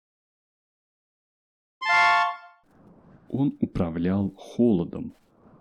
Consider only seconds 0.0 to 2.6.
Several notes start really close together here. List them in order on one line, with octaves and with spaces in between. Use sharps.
C6 A5 F5 C#6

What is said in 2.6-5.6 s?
Он управлял холодом,